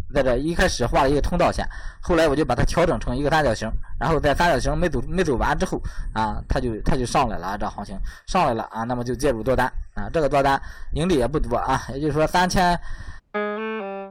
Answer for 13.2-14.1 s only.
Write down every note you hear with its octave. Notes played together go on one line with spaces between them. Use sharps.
G#3
A3
G3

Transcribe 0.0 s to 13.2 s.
在这一开始画了一个通道线，后来我就把它调整成一个三角形，然后在三角形没走没走完之后啊，它就它就上来了，这行情上来了啊，那么就介入多单啊，这个多单盈利也不多啊，也就是说三千。